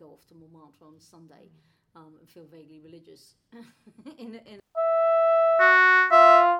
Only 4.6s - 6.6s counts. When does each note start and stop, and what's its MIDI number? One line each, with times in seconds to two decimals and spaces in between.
4.78 5.75 76
5.60 6.05 66
6.11 6.56 65
6.11 6.40 76